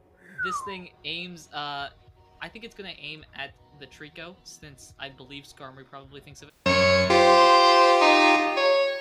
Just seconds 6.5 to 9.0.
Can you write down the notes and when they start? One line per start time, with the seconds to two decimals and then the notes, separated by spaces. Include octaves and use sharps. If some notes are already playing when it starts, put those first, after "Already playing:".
6.66 F#2 C#5 C#7
7.10 F4 G4 C5
8.01 D#4
8.57 C#5